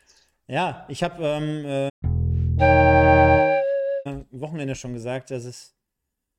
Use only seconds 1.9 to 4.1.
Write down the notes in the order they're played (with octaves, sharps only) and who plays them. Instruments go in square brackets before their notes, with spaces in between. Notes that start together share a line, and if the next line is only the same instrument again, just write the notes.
[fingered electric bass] E1
[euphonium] D#3 [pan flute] C#5 [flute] G5